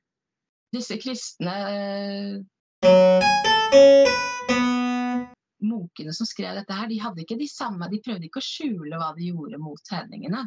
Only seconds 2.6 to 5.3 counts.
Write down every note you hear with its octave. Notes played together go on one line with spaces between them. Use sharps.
F#3
G#5
A4
C#4
B4
B3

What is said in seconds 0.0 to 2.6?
Disse kristne eh,